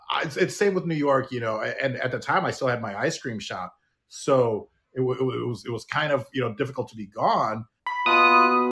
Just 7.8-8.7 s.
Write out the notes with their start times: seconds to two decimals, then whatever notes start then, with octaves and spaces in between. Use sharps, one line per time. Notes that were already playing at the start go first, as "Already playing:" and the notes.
7.86 B5
8.06 B2 F4 D#6 F#6